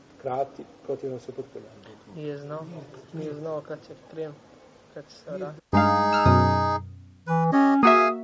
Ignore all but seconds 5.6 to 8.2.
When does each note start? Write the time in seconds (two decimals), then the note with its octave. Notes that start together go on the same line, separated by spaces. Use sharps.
5.73 G2 G#3 D#4 G#4 F5
6.13 E6 F6
6.26 F#2 B2 D#6
7.27 E3 B4
7.52 C#4 G4 C#5 D#5
7.83 A#3 F#4 G#4 E5 F5 G#5 D#6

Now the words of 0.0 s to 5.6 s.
krati protivno se potpunjanje. Nije znao, nije znao kad će krenuti, kad će se Nije vratiti.